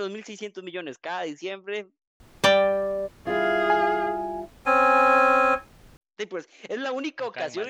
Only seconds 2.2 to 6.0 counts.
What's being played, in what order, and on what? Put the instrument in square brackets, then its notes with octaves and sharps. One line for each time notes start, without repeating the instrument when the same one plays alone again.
[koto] G3 D5 G5
[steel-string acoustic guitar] G3 E4 F4 [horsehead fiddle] G#4 F5
[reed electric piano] G#5
[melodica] C4 C#4 G#5